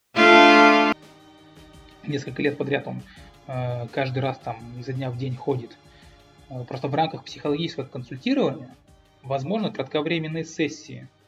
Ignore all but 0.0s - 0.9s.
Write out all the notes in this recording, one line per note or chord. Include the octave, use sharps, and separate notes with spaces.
A3 D4 F4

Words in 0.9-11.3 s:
несколько лет подряд он а, каждый раз там изо дня в день ходит. А, просто в рамках психологического консультирования возможно кратковременные сессии–